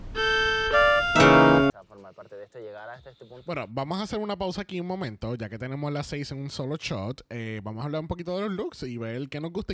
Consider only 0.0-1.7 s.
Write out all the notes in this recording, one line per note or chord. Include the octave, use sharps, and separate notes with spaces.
A4 G6
D5 F5
C#3 E3 A#3 D#4 E5